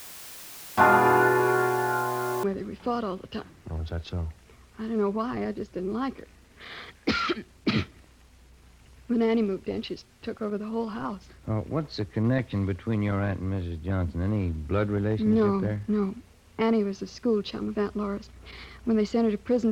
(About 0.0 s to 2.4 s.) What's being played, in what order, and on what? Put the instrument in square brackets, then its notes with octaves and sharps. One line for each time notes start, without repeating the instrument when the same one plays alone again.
[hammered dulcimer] B2 D4 F4 G#4